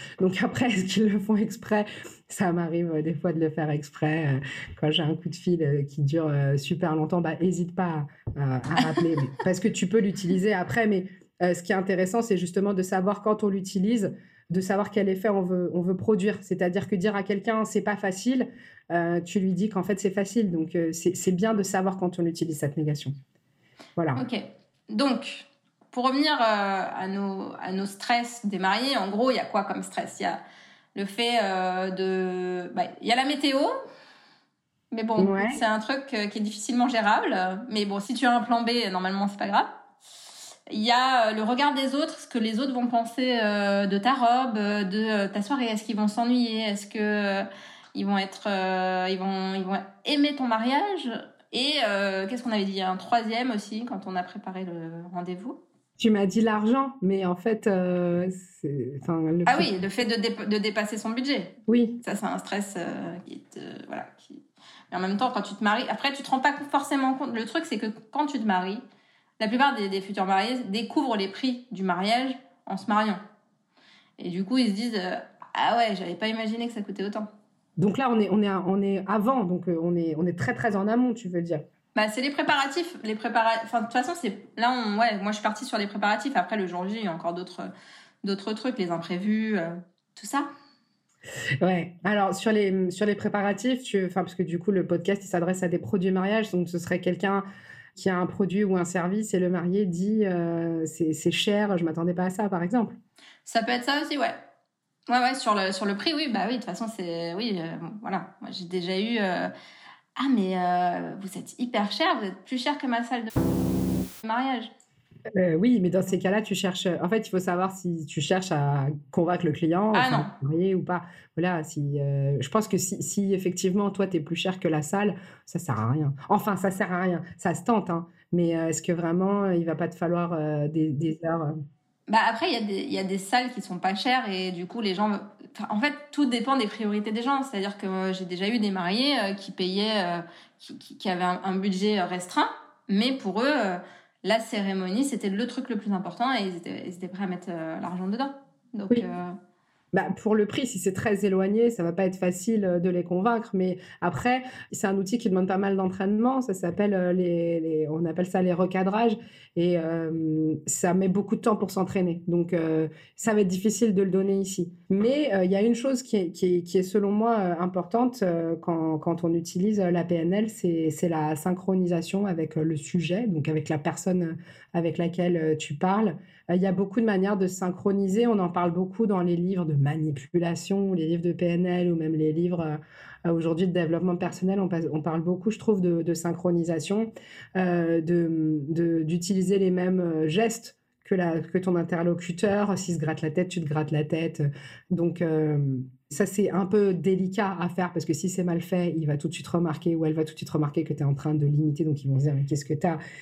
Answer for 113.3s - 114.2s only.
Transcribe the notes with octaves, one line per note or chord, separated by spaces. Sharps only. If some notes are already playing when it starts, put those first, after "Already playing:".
B1 F#2 C3 E3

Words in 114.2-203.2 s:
mariage. Euh, oui, mais dans ces cas-là, tu cherches. En fait, il faut savoir si tu cherches à convaincre le client, ah, ou pas. Voilà. Si, euh, je pense que si, si effectivement toi tu es plus cher que la salle, ça sert à rien. Enfin, ça sert à rien. Ça se tente, hein. Mais est-ce que vraiment il va pas te falloir des, des, heures bah après, il y, y, a des salles qui sont pas chères et du coup, les gens. en fait, tout dépend des priorités des gens. C'est-à-dire que j'ai déjà eu des mariés qui payaient qui, qui, avaient un, budget restreint, mais pour eux, euh, la cérémonie, c'était le truc le plus important et ils étaient, ils étaient prêts à mettre euh, l'argent dedans. Donc, euh, bah, pour le prix, si c'est très éloigné, ça va pas être facile euh, de les convaincre. Mais après, c'est un outil qui demande pas mal d'entraînement. Ça s'appelle euh, les, on appelle ça les recadrages, et euh, ça met beaucoup de temps pour s'entraîner. Donc, ça va être difficile de le donner ici. Mais il y a une chose qui est, selon moi importante quand, quand, on utilise la PNL, c'est la synchronisation avec le sujet, donc avec la personne avec laquelle tu parles. Il y a beaucoup de manières de synchroniser. On en parle beaucoup dans les livres de manipulation, les livres de PNL ou même les livres euh, aujourd'hui de développement personnel. On, parle beaucoup, je trouve, de, synchronisation, euh, d'utiliser les mêmes euh, gestes que, ton interlocuteur. S'il se gratte la tête, tu te grattes la tête. Donc, ça, c'est un peu délicat à faire parce que si c'est mal fait, il va tout de suite remarquer ou elle va tout de suite remarquer que tu es en train de limiter. Donc, ils vont se dire, mais qu'est-ce que tu as